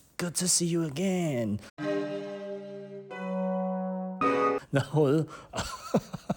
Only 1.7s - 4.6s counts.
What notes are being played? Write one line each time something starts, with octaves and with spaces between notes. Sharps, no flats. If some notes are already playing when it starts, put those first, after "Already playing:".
C#3 G3
F#3 B4
B2 G3 A#3 C#4 F#4 G#4 B4 D#6